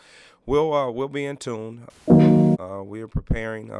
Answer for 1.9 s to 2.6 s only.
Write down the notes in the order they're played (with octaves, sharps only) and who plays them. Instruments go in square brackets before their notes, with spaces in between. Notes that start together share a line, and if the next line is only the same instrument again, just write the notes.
[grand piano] D#3 F#3 A#3 D#4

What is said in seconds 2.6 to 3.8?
Uh, we are preparing.